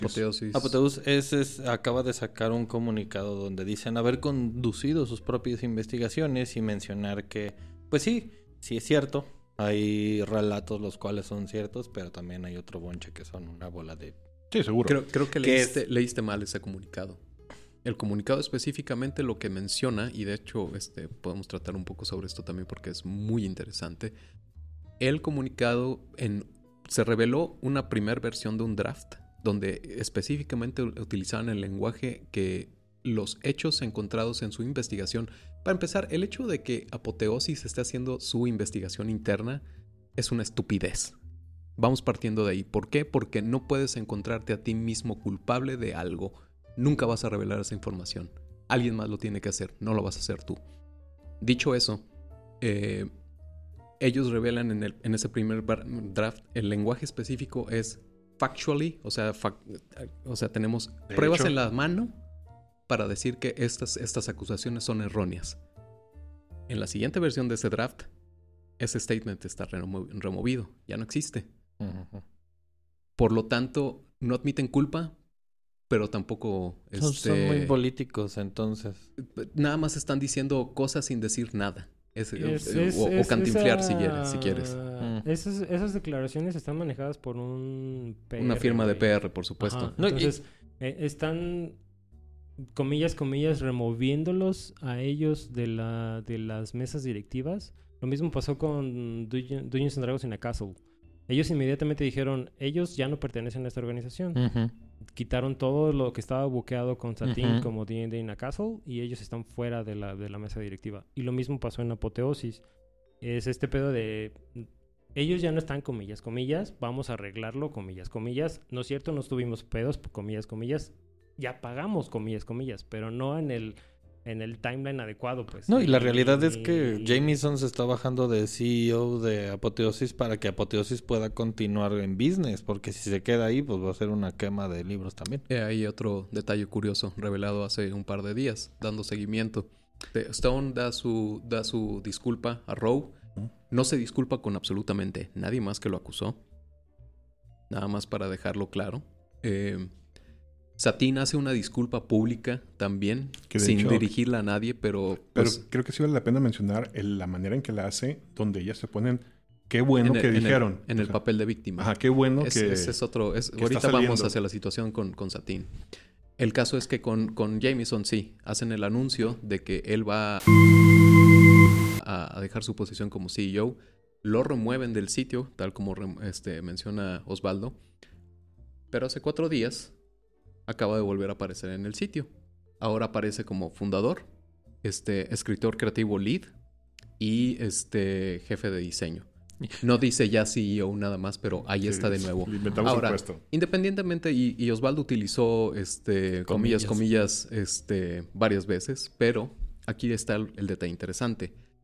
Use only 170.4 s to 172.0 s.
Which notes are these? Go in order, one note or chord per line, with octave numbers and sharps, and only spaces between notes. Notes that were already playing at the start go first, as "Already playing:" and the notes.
G#2 E3 C6